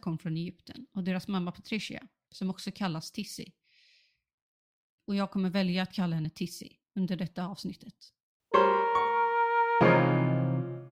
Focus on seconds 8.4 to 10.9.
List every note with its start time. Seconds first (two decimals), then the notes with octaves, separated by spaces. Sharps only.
8.54 G3 A#4 C5 C#5 C6
8.95 C#6
9.81 C3 E3 F3 G#3 C4 C#4 D#4 F4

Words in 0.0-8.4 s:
kom från Egypten och deras mamma Patricia, som också kallas Tissi. Och jag kommer välja att kalla henne Tissi under detta avsnittet.